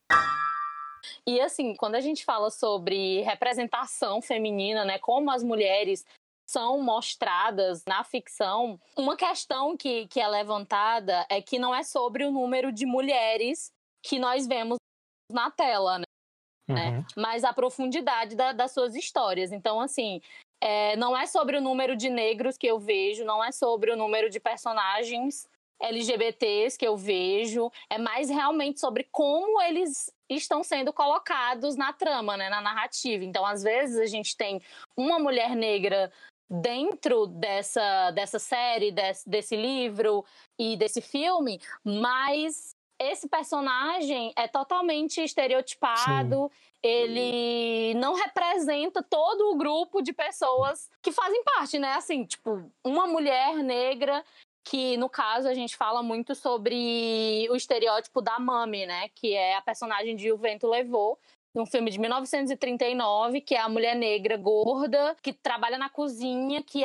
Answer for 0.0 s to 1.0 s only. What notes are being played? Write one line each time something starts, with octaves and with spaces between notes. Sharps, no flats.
D6 E6 G6 G#6 A#6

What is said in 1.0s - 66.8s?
E assim, quando a gente fala sobre representação feminina, né, como as mulheres são mostradas na ficção, uma questão que, que é levantada é que não é sobre o número de mulheres que nós vemos na tela, né? Uhum. Mas a profundidade da, das suas histórias. Então, assim, é, não é sobre o número de negros que eu vejo, não é sobre o número de personagens LGBTs que eu vejo, é mais realmente sobre como eles estão sendo colocados na trama, né, na narrativa. Então, às vezes a gente tem uma mulher negra dentro dessa, dessa série, desse, desse livro e desse filme, mas esse personagem é totalmente estereotipado, Sim. ele não representa todo o grupo de pessoas que fazem parte, né? Assim, tipo, uma mulher negra que no caso a gente fala muito sobre o estereótipo da Mami, né, que é a personagem de O Vento Levou, um filme de 1939, que é a mulher negra gorda que trabalha na cozinha, que